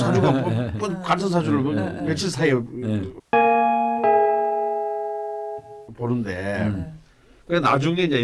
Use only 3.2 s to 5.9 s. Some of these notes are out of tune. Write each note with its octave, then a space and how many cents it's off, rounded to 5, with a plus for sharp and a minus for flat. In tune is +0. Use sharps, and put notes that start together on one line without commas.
A#3 -10 G#5 +0
G#4 +15 E5 +0 G#5 -30